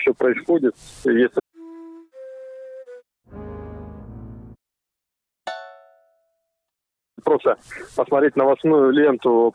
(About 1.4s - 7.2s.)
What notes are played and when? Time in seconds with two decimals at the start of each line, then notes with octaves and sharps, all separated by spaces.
1.55 E4
2.14 C5
2.86 B4
3.29 G#1 D#2 C#3 G#3 A#3 B3
4.00 A1 E2 B2
5.47 C#5 E5 F#5 A5